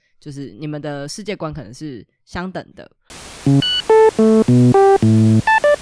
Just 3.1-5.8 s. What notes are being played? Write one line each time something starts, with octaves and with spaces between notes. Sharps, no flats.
C#3
F#6
A4
A3
B2
G4
A2
A5
D5